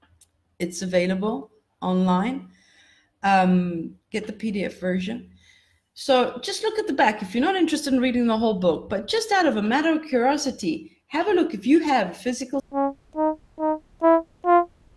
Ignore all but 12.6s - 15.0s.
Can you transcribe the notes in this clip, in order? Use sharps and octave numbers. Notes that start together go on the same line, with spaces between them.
C#4
D#4
D#4
E4
F4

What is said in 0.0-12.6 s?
It's available online. Um, get the PDF version. So just look at the back if you're not interested in reading the whole book, but just out of a matter of curiosity, have a look if you have physical